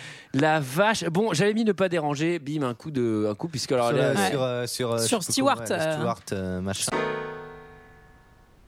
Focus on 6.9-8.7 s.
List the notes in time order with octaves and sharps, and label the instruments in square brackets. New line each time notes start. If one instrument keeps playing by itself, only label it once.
[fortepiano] D#3 F#3 A3 B3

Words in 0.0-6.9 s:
La vache. Bon, j'avais mis ne pas déranger. Bim, un coup de, un coup puisque alors. Sur, là- euh, Ouais. sur, euh, sur, euh, Sur Stewart, comment, ouais, euh, Stewart, euh, machin.